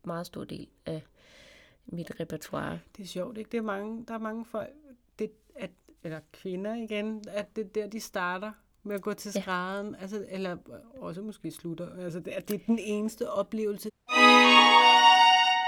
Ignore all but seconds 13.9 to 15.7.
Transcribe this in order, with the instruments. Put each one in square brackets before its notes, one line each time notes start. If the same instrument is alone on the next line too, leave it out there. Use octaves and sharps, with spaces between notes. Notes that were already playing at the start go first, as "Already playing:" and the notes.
[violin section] B3 D#4 G#4 B5 D#6
A#5 C#6
F#5 A#5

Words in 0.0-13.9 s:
meget stor del af mit repertoire. Det er sjovt, ikke? Det er mange, der er mange folk, det, at, eller kvinder igen, at det der, de starter med at gå til skrædden, ja. altså, eller også måske slutter. Altså, det, er, det er den eneste oplevelse,